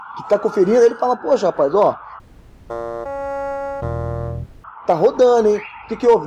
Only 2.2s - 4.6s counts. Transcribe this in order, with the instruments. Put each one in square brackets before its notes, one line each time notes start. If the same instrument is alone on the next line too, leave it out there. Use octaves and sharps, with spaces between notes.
[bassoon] A#2
C#4
[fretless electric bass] E1 [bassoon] A#2